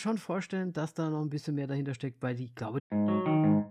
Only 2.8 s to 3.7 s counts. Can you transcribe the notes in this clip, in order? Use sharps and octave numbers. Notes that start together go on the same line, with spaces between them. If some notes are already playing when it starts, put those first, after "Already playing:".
G#2
F#3
D#3
G#2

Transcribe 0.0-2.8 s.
schon vorstellen, dass da noch ein bisschen mehr dahinter steckt, weil ich glaube,